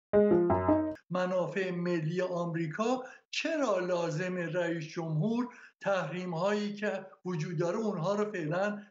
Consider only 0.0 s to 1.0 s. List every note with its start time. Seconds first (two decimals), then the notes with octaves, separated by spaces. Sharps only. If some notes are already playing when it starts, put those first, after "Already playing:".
0.13 G#3
0.31 F3
0.50 F#2
0.68 D#4